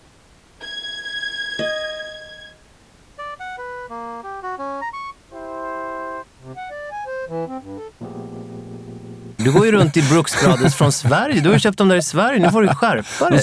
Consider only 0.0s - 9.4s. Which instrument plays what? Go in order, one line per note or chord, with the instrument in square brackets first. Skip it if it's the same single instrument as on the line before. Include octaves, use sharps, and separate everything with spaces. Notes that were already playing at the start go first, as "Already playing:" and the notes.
[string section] G#6
[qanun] D#5
[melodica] D5
F#5
B4
A#3
G4
F#4
C#4
A#5
C#6
[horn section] E4 G4 C5
[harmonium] C3
F#5
D5
G#5
C5
E3
C4
G2
A4
[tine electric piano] A#2 F3 A3 B3 G4 G#4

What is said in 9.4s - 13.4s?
Du går ju runt i Brooks Brothers från Sverige. Du har ju köpt dem där i Sverige. Nu får du skärpa De dig.